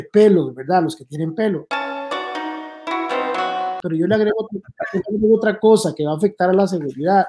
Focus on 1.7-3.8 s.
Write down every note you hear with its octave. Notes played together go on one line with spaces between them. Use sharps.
C#4 A5
F#4 D5
D#4
E4 F#4
G3 B3 C4 D#4
F#3 F#4